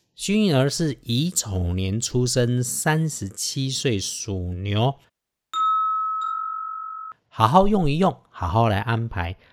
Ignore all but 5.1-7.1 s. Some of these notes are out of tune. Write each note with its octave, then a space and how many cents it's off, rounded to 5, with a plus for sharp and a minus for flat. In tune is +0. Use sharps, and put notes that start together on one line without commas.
E6 -40
E6 +25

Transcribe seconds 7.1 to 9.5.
好好用一用，好好来安排。